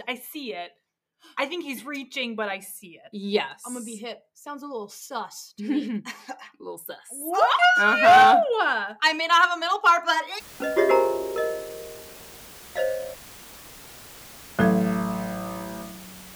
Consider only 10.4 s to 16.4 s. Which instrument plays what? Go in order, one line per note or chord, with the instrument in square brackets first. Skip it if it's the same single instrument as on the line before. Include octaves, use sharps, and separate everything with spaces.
[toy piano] C#4 B4 D#5
F4 G4 G#4 C#5 D#5 E5
F#4 G4 A#4 C5 G#5 A#5
A#4 D#5
C5 C#5 D#5 F5
[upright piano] A1 [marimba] F#3 A4 G#6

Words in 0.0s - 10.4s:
I see it. I think he's reaching, but I see it. yes. I'm gonna be hip. Sounds a little sus to a little sus. What? Uh-huh. You? I may not have a middle part, but